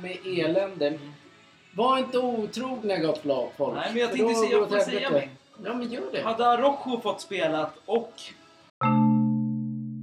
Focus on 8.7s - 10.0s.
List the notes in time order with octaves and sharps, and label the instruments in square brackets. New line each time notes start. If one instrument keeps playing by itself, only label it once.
[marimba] C3 A3 D4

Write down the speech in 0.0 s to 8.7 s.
med elände. Mm. Var inte otrogna gott folk. Nej, men jag För tänkte då säga, går jag det får åt säga helvete. Ja, men gör det. Hade Araujo fått spelat och